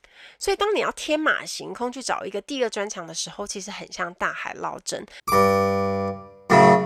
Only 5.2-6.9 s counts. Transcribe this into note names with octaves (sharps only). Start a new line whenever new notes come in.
G2 D6
F#2 A2 C#3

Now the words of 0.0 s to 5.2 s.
所以，当你要天马行空去找一个第二专长的时候，其实很像大海捞针。